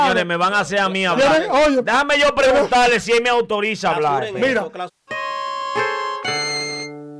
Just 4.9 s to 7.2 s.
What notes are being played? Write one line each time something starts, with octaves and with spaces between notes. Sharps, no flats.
C#5 D#5 C6
G#4 A4 C5
D3 F#5 C7